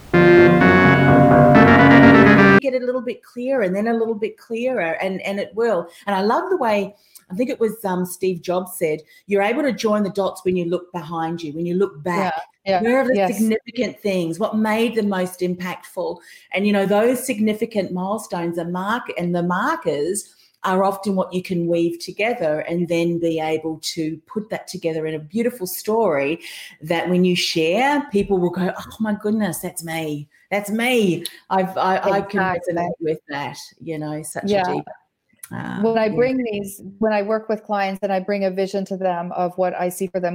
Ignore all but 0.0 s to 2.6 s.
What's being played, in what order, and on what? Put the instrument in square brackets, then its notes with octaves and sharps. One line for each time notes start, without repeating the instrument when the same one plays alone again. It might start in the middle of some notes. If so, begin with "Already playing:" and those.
[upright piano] G1 [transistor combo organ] F3
[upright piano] G1
[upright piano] F#2 [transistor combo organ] F#3
[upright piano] C#3
G1
G1
[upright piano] F#2 [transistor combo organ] A3
[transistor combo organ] A#3
[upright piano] C#3 [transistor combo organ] B3
[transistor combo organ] A#3
[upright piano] G2 [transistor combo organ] A#3
[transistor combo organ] A3
[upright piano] G2 [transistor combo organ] G#3
[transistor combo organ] G3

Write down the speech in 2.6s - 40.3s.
get a little bit clearer, and then a little bit clearer, and and it will. And I love the way I think it was um, Steve Jobs said, you're able to join the dots when you look behind you, when you look back. Yeah, yeah, Where are the yes. significant things? What made the most impactful? And, you know, those significant milestones are mark and the markers are often what you can weave together and then be able to put that together in a beautiful story that when you share, people will go, oh my goodness, that's me. That's me. I've, I, exactly. I can resonate with that, you know, such yeah. a deep Um, when I bring these, when I work with clients and I bring a vision to them of what I see for them,